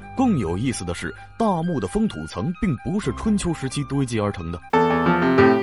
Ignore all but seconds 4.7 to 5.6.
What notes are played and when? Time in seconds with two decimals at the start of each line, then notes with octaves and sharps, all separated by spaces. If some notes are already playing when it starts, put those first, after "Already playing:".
4.73 E2 A4
4.90 E2
5.06 F3
5.22 C3
5.38 A2 G4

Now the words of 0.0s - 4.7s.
更有意思的是，大墓的封土层并不是春秋时期堆积而成的。